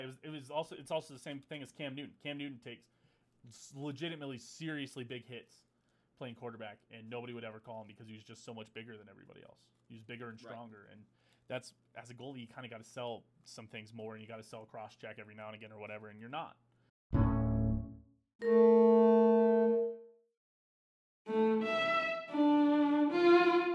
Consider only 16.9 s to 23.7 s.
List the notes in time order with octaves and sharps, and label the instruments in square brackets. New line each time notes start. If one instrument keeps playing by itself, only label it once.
[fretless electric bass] D1 A2 C#4
[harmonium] A3 [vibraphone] A#4
[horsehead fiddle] A3
E5
D4
F4